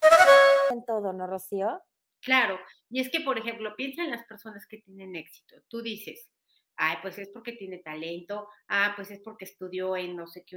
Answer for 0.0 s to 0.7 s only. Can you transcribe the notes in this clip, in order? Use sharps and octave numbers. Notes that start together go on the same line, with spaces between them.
D#5
E5
F#5
C#5